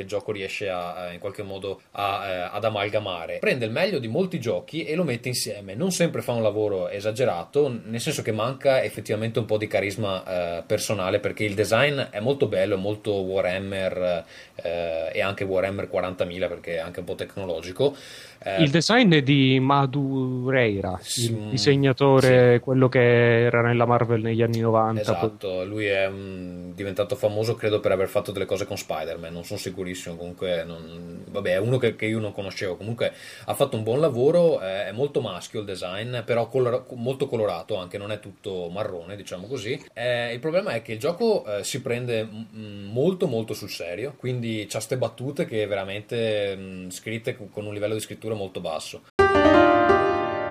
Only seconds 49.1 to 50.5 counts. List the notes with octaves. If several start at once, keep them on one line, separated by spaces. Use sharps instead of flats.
G4
D4
D#4
F4
G4